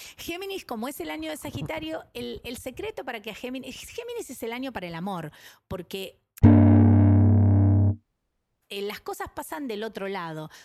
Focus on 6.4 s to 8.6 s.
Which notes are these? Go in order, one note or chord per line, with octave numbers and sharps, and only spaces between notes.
G2 A#3 D4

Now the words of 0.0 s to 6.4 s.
Géminis, como es el año de Sagitario, el, el secreto para que a Géminis. Géminis es el año para el amor, porque